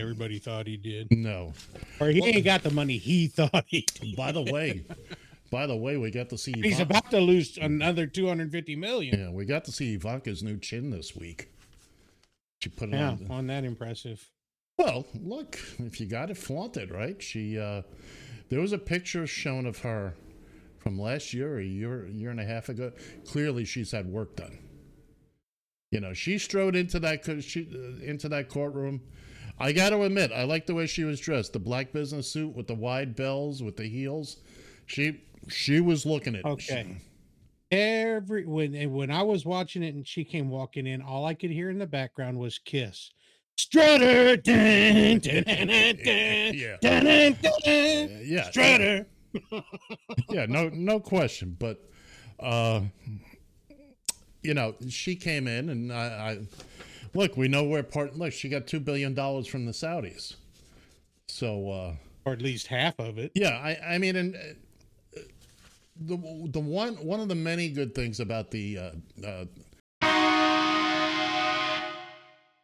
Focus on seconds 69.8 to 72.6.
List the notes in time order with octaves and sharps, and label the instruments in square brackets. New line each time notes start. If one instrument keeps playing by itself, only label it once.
[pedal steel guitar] D#4 F#4 [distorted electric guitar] F4 G#4 [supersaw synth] D#5 F#5 C6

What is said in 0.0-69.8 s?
everybody thought he did. no. Or he ain't got the money he thought he did. By the way, by the way, we got to see He's Ivan- about to lose another 250 million. yeah, we got to see Ivanka's new chin this week. She put it Yeah, on. on that impressive. Well, look, if you got it, flaunted, right? She, uh, there was a picture shown of her from last year, or a year, year and a half ago. Clearly, she's had work done. You know, she strode into that she, uh, into that courtroom. I got to admit, I like the way she was dressed. The black business suit with the wide bells, with the heels. She she was looking at. Okay. Every when when I was watching it and she came walking in, all I could hear in the background was Kiss. Strutter, dun, dun, dun, dun, dun, Yeah. yeah, Strutter. Yeah, no, no question. But, uh, you know, she came in, and I, I look. We know where part. Look, she got two billion dollars from the Saudis. So, uh, Or at least half of it. yeah, I, I mean, and uh, the the one one of the many good things about the uh, uh,